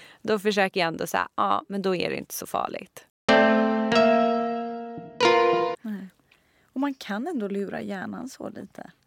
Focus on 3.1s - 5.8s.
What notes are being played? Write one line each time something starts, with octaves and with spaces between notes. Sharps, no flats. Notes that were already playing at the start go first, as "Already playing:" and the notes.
A3 C4 D5
A#3 E5
F4 A#4 B4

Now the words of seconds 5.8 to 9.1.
Nej. Och man kan ändå lura hjärnan så lite.